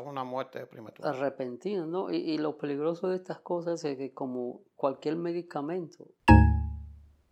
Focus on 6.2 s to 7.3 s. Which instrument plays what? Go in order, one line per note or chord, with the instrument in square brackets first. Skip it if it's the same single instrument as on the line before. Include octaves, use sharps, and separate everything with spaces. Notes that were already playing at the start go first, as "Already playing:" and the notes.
[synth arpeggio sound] D2 G#2 G#5 A#5 G#6 E7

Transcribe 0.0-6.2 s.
una muerte prematura. Repentina, ¿no? Y, lo peligroso de estas cosas es que como cualquier medicamento,